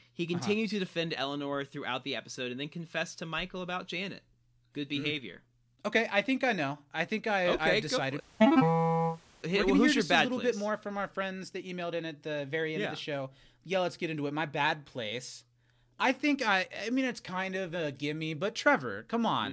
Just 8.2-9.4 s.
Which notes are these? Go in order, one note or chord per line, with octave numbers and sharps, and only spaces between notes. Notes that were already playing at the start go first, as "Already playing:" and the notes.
A3
C#4
E4
C4
E3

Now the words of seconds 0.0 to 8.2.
He continued to defend Eleanor throughout the episode, and then confessed to Michael about Janet. Good behavior. Okay, I think I know. I think I Okay, I've go decided.